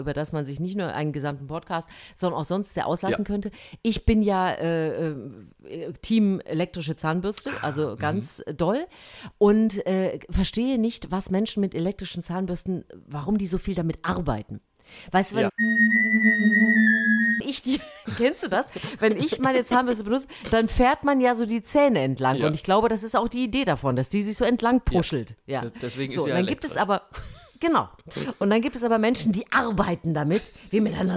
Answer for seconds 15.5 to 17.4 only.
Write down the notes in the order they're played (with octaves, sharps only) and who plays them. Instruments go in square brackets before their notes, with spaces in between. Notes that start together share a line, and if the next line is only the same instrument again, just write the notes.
[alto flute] A3 [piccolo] A#6
[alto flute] A3 [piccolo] B6
[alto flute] A3
A3
[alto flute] A3 [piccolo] A#6
[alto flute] G#3
[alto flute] A3 [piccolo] B6
[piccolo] A#6
A6
[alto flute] A3 [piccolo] G#6
[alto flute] A3 [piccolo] A#6